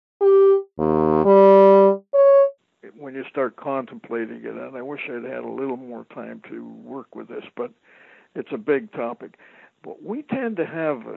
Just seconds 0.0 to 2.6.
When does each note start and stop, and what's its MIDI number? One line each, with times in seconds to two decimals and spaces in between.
0.21 0.56 67
0.79 1.21 39
1.25 1.91 55
2.14 2.43 73